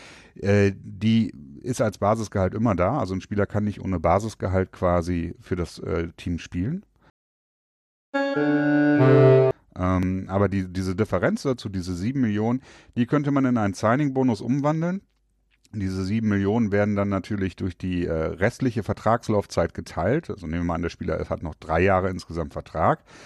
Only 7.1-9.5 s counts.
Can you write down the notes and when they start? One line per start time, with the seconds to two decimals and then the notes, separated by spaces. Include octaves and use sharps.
8.15 C#4
8.36 D3
8.99 C3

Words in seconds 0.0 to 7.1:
äh, die ist als Basisgehalt immer da. Also ein Spieler kann nicht ohne Basisgehalt quasi für das äh, Team spielen.